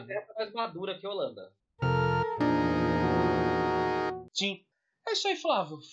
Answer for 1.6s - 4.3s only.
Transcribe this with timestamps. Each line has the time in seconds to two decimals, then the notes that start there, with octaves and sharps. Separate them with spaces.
1.82 F2 C3 A4 A#4 F6
2.41 E2 A#2 F3 D4 D#4 G#4 A#4
3.04 F#4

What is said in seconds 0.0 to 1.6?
Inglaterra tá mais madura que a Holanda.